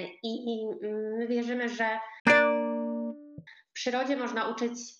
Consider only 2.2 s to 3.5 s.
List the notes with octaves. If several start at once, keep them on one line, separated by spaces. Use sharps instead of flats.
A#3 D4 D5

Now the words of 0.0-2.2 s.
I, I my wierzymy, że